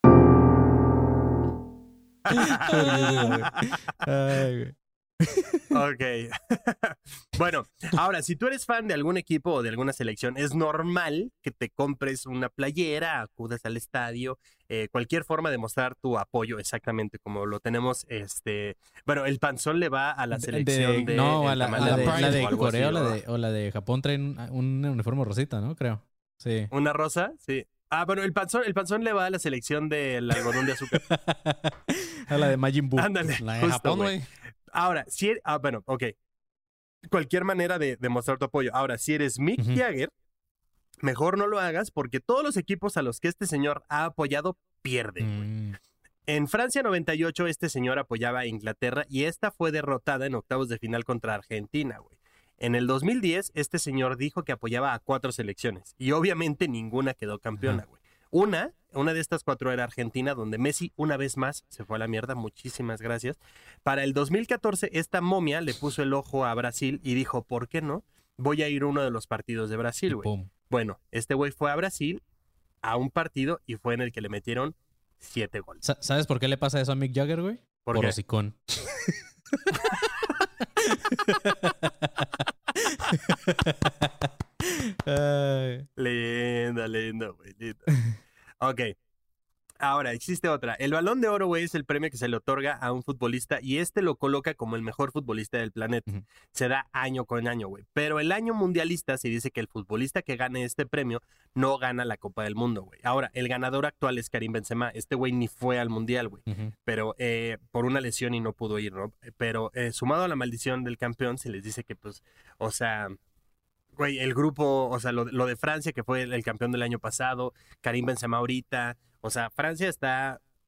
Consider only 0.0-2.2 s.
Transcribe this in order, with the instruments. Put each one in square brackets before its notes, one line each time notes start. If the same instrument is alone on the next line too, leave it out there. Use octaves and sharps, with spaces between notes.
[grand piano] E1 C3 F3 D6